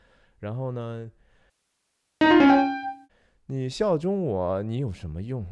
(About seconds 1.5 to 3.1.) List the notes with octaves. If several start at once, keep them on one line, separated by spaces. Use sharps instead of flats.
D#4
F4
C#4
G5